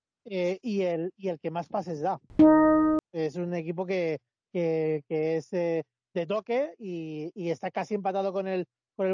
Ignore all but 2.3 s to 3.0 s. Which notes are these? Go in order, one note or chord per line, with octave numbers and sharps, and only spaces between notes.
D#4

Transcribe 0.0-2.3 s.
eh, y, el, y el que más pases da.